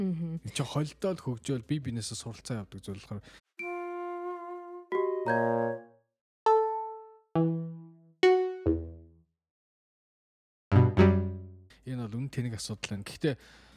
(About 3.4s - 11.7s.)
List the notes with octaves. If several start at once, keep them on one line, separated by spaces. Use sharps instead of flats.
F4 D7
F#4 G4 D#5
A#2 C#5 A#5 G6 G#6
A4
E3
F#4
E2
G2 B2
F#2 F#3 G3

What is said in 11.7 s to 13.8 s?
энэ бол үн тэнэг асуудал юм. Гэхдээ